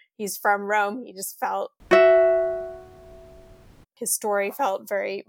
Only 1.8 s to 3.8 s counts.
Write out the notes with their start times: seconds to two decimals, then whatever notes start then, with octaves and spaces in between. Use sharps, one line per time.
1.91 F#4 E5